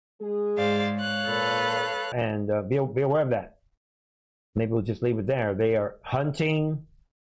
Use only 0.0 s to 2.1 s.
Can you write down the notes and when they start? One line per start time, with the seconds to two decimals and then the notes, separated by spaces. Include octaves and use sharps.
0.21 G#3 G#4
0.57 G#2 C5 D5 F5
0.98 C#5 F5 F#6
1.27 A#2 A4 B4